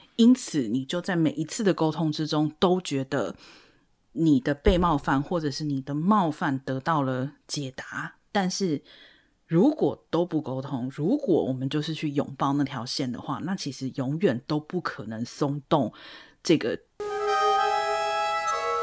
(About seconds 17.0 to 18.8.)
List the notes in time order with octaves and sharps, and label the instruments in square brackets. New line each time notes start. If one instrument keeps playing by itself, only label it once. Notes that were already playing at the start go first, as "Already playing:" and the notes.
Already playing: [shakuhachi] G#4
[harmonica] G5
E5
D#5 G5
E5 G#5
D#5
[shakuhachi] A#4 [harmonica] C#5 E5